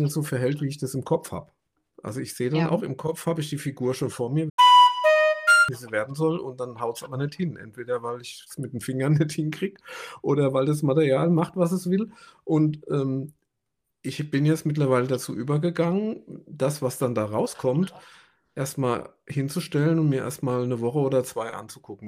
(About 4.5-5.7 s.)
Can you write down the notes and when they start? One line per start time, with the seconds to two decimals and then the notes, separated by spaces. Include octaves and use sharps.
4.59 B5
5.04 D#5
5.47 F6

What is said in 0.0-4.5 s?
nicht so verhält, wie ich das im Kopf habe. Also ich sehe dann ja, auch im Kopf, habe ich die Figur schon vor mir,